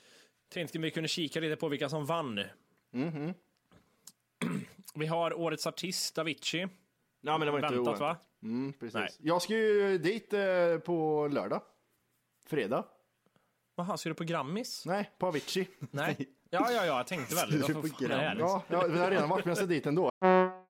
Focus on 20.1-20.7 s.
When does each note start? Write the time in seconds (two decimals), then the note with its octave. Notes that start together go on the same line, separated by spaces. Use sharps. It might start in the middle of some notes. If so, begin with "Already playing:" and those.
20.23 F#3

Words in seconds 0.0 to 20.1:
Tänkte vi kunde kika lite på vilka som vann. Mm-hmm. Vi har årets artist, Avicii. Ja, men det var inte Väntat oväntat. va? Mm, precis. Nej. Jag ska ju dit eh, på lördag. Fredag. Jaha, ska du på Grammis? Nej, på Avicii. Nej. Ja, ja, ja, jag tänkte väl. Vad fan är det liksom? Ja, jag har redan varit, men jag ska dit ändå.